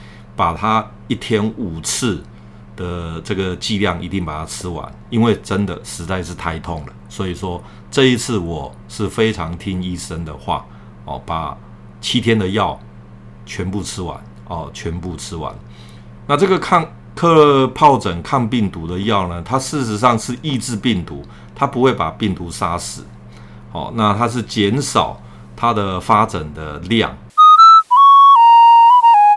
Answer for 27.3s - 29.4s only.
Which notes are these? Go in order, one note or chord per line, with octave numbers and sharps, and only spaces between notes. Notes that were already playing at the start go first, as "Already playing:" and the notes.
D#6
E6
B5
C#6
A#5
B5
A#5
G#5